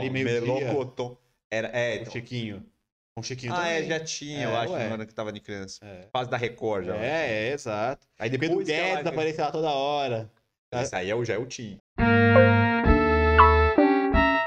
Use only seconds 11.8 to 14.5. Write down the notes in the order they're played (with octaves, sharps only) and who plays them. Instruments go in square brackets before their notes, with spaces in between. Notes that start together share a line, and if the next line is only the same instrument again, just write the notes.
[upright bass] G#2 [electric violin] A#3 A#4
[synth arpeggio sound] C5
[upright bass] D#2 D4 [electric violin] A4 E5
[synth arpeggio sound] B5 C#6 E6
[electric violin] C#4 G4 [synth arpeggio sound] D4
[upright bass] C4 C#4 [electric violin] E5 A#5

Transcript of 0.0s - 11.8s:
Ali, meio Melocotom. Era, é, então. Chiquinho. Com o Chiquinho Ah, também. é, já tinha, eu É, acho, ué. no ano que tava de criança. É. Fase da Record já. É, é, exato. Aí depois do que ela- Guedes aparecia lá toda hora. Esse aí é o, já é o Tim.